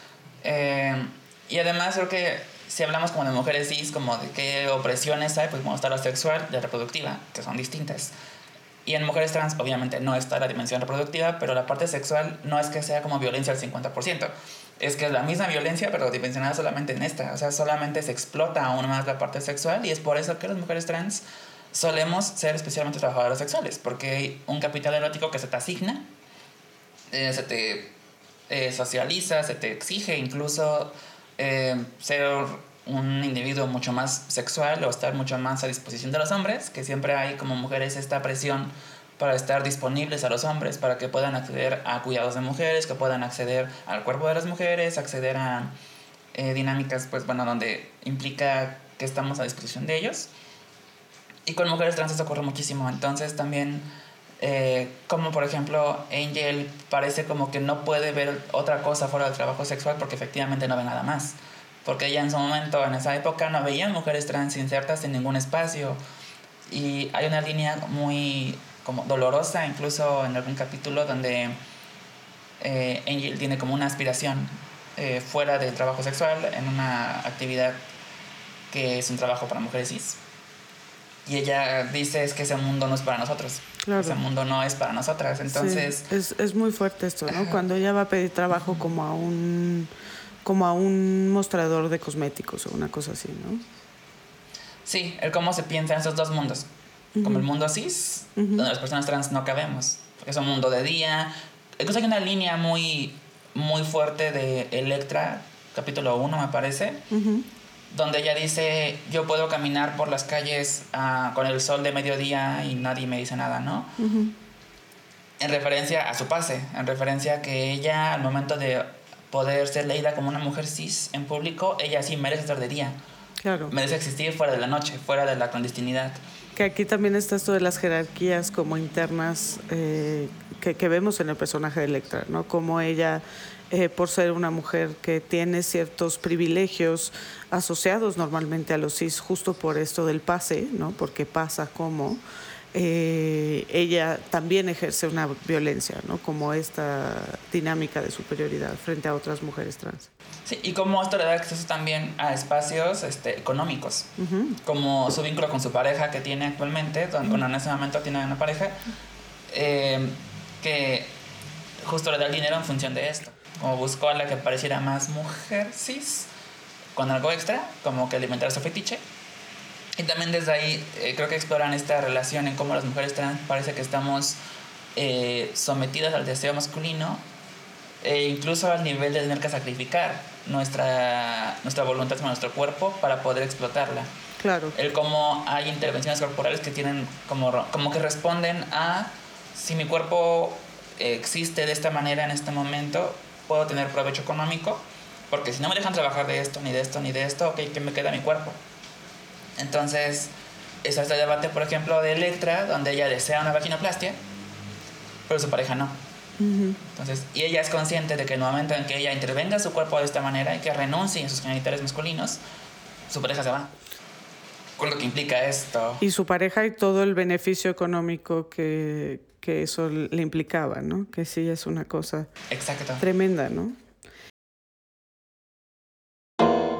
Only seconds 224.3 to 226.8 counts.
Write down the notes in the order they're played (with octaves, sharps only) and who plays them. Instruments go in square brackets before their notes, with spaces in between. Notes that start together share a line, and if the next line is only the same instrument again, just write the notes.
[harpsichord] E2 [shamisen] A#3 F4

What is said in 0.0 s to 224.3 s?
Eh, y además creo que si hablamos como de mujeres cis, como de qué opresiones hay, pues como está la sexual la reproductiva, que son distintas. Y en mujeres trans obviamente no está la dimensión reproductiva, pero la parte sexual no es que sea como violencia al 50% es que es la misma violencia, pero dimensionada solamente en esta. O sea, solamente se explota aún más la parte sexual y es por eso que las mujeres trans solemos ser especialmente trabajadoras sexuales, porque hay un capital erótico que se te asigna, eh, se te eh, socializa, se te exige incluso eh, ser un individuo mucho más sexual o estar mucho más a disposición de los hombres, que siempre hay como mujeres esta presión para estar disponibles a los hombres, para que puedan acceder a cuidados de mujeres, que puedan acceder al cuerpo de las mujeres, acceder a eh, dinámicas, pues bueno, donde implica que estamos a disposición de ellos. Y con mujeres trans eso ocurre muchísimo. Entonces también, eh, como por ejemplo, Angel parece como que no puede ver otra cosa fuera del trabajo sexual porque efectivamente no ve nada más. Porque ella en su momento, en esa época, no veía mujeres trans insertas en ningún espacio. Y hay una línea muy como dolorosa, incluso en algún capítulo donde eh, Angel tiene como una aspiración eh, fuera del trabajo sexual en una actividad que es un trabajo para mujeres cis. Y ella dice es que ese mundo no es para nosotros. Ese mundo no es para nosotras. Entonces... es, es, muy fuerte esto, ¿no? Cuando ella va a pedir trabajo como a un como a un mostrador de cosméticos o una cosa así, ¿no? Sí, el cómo se piensa en esos dos mundos. como el mundo cis, donde las personas trans no cabemos. Es un mundo de día. Incluso hay una línea muy, muy fuerte de Electra, capítulo 1 me parece, donde ella dice, yo puedo caminar por las calles ah, con el sol de mediodía y nadie me dice nada, ¿no? En referencia a su pase, en referencia a que ella al momento de poder ser leída como una mujer cis en público, ella sí merece estar de día. Claro. Merece existir fuera de la noche, fuera de la clandestinidad. Que aquí también está esto de las jerarquías como internas eh, que, que, vemos en el personaje de Electra, ¿no? Como ella, eh, por ser una mujer que tiene ciertos privilegios asociados normalmente a los cis, justo por esto del pase, ¿no? Porque pasa como eh, ella también ejerce una violencia, ¿no? Como esta dinámica de superioridad frente a otras mujeres trans. Sí, y como esto le da acceso también a espacios este, económicos, como su vínculo con su pareja que tiene actualmente, donde en ese momento tiene una pareja, eh, que justo le da el dinero en función de esto. Como buscó a la que pareciera más mujer cis, con algo extra, como que alimentar su fetiche y también desde ahí eh, creo que exploran esta relación en cómo las mujeres trans parece que estamos eh, sometidas al deseo masculino e incluso al nivel de tener que sacrificar nuestra, nuestra voluntad con nuestro cuerpo para poder explotarla. Claro. El cómo hay intervenciones corporales que tienen como, como que responden a si mi cuerpo existe de esta manera en este momento, puedo tener provecho económico, porque si no me dejan trabajar de esto, ni de esto, ni de esto, ok, ¿qué me queda mi cuerpo? Entonces, es este debate, por ejemplo, de Electra, donde ella desea una vaginoplastia, pero su pareja no. Entonces, y ella es consciente de que en el momento en que ella intervenga su cuerpo de esta manera y que renuncie a sus genitales masculinos, su pareja se va. Con lo que implica esto. Y su pareja y todo el beneficio económico que, que eso le implicaba, ¿no? Que sí es una cosa Exacto. tremenda, ¿no?